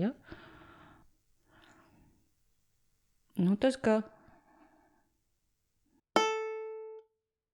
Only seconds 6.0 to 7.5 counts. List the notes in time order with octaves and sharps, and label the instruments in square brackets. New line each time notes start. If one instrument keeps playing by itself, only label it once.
[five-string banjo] A4